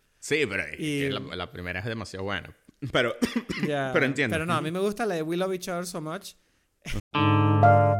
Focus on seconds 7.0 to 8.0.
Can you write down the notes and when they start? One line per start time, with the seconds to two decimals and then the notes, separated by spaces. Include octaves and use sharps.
7.15 G#2 D3 D#4
7.63 D5 F5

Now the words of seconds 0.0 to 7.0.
Sí, pero la, primera es demasiado buena. Pero, pero entiendo. Pero no, a mí me gusta la de We Love Each Other So Much.